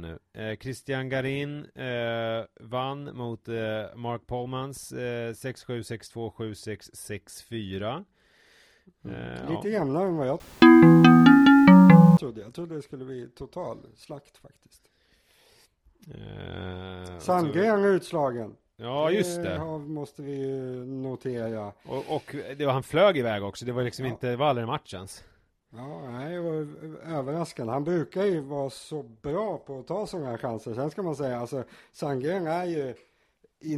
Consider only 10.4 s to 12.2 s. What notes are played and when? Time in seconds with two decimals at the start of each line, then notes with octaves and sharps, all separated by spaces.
10.62 B3 E4
10.82 E3
11.04 B3
11.26 C#4
11.46 C#4
11.67 F#3
11.90 E3